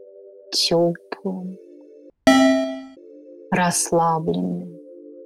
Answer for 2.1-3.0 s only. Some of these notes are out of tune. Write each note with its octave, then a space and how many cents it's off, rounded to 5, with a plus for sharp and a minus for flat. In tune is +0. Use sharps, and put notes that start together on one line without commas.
C4 +25 E5 -20